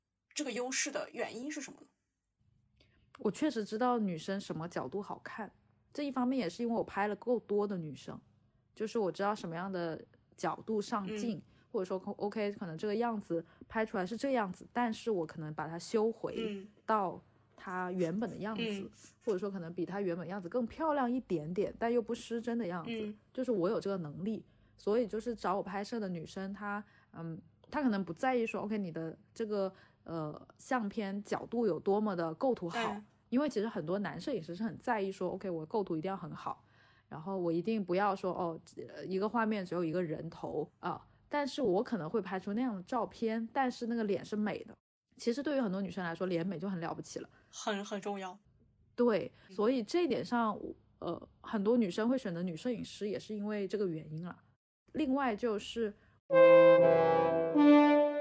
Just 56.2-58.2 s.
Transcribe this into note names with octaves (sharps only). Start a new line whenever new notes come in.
E3 C5
F#2 C3 E3
D4